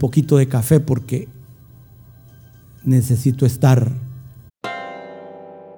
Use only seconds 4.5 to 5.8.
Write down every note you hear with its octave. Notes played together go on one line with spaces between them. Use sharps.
F#2 E3 G3 C4 F5